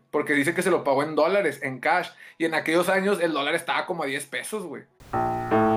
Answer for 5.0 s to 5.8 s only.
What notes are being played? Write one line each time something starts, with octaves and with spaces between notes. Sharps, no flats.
A#1
A2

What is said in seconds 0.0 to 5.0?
Porque dice que se lo pagó en dólares, en cash. Y en aquellos años el dólar estaba como a 10 pesos, güey.